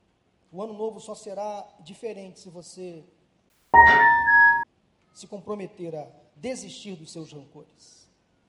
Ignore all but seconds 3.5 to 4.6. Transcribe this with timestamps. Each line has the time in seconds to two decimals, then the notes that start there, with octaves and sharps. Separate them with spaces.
3.74 A#5 A#6
4.00 A6
4.26 G#6